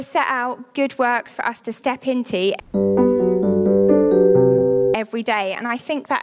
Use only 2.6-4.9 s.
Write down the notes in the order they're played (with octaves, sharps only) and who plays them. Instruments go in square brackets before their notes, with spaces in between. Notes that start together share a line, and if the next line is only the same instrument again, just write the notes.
[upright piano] G2 [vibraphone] G4 B4
[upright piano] B3
F#3
[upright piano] G2 [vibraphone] F#4 A4
[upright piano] G2 [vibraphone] G4 B4
[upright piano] D4 [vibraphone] A4 C5
[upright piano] F#3 [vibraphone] G4 B4
[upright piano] C3
C3